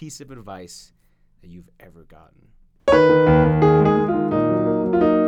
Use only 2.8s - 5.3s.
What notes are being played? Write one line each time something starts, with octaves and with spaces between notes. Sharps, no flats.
C#5
D#3 B4
D#3
D#2
D#2
D#3 G#4
G#3
G#4
G#3
F4
D#3
A#2 D#4
F#3
A#3
F#3
F4
A#3 D#4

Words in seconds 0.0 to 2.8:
piece of advice that you've ever gotten,